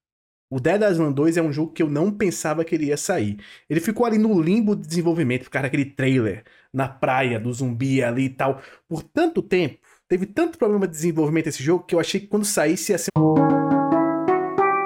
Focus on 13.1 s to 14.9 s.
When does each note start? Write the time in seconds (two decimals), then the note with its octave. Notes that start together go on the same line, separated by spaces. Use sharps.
13.16 D#3
13.36 C#4
13.50 C#4
13.71 C#4
13.92 E4
14.28 F#4
14.58 G4